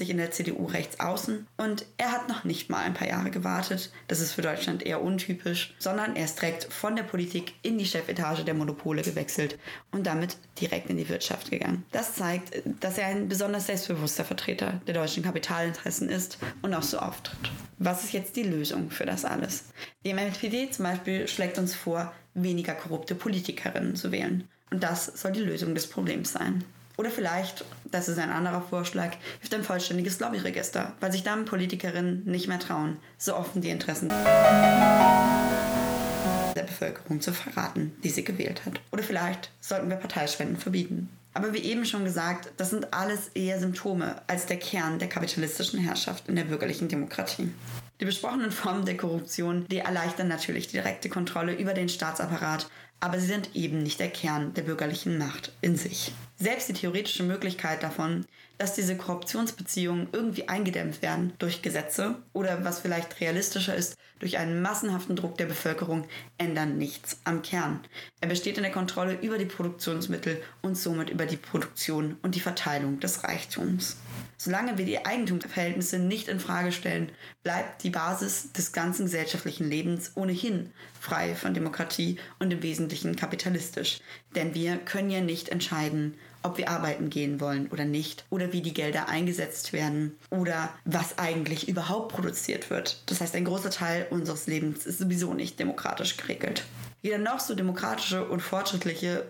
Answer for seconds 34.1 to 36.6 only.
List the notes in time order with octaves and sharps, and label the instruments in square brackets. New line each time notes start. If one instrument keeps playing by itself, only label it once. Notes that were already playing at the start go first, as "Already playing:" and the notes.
Already playing: [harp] G#2 [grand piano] D#5 F#5
[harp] D#3 [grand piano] C#5 E5
[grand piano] D#5 F#5
[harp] G#3
[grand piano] D#5 F#5
[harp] B3
[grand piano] E5 G#5
[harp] B2 [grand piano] F#5 A#5
[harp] E2
E2
B2
E2
F#3